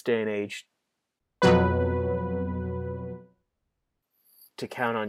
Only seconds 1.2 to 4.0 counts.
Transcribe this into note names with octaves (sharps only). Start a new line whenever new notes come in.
F2 B2 F#3 B4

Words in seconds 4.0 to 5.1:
to count on